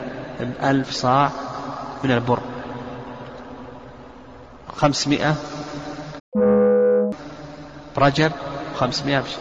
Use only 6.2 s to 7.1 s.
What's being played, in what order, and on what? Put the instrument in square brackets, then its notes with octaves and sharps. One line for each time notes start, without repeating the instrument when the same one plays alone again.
[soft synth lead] G#3 [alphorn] B4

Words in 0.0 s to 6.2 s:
بألف صاع من البر. خمسمائة